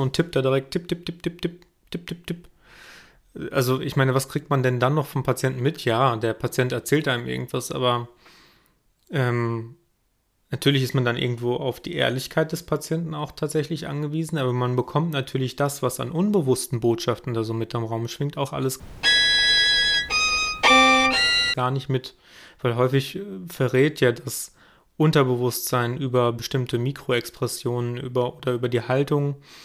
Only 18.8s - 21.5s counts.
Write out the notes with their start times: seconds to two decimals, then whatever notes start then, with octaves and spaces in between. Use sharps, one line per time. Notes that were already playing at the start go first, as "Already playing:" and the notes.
19.03 G#6 B6
20.10 D#6
20.63 C4 D6
21.12 F6 B6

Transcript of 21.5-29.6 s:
gar nicht mit, weil häufig äh, verrät ja das Unterbewusstsein über bestimmte Mikroexpressionen über, oder über die Haltung